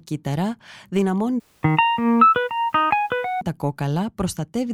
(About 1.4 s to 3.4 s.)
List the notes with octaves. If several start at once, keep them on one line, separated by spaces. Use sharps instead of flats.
D#3
A#5
A#3
E6
B4
A#5
D#4
G#5
B4
F#5